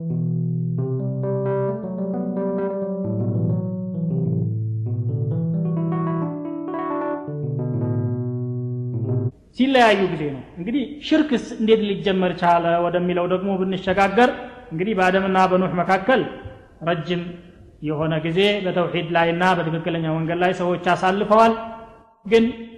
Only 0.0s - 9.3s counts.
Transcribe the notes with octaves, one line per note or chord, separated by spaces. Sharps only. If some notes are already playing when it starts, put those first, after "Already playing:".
Already playing: E3
B2
C3
G3
G3
G3
A3
F#3
G3
B3
G3
G3
G3
F#3
A2
B2
E3
F#3
E3
C3
A2
B2
D3
E3
G3
F#4
E4
F#4
E4
D4
E4
F#4
E4
F#4
D4
D4
D3
B2
B2
A2
B2
A2
C3
B2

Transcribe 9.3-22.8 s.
ሲለያዩ ጊዜ ነው እንግዲህ ሽርክስ እንዴት ሊጀመር ቻለ ወደሚለው ደግሞ ብንሸጋገር እንግዲህ በአደምና በኑህ መካከል ረጅም የሆነ ጊዜ በተውሂድ ላይና በትክክለኛ መንገድ ላይ ሰዎች አሳልፈዋል ግን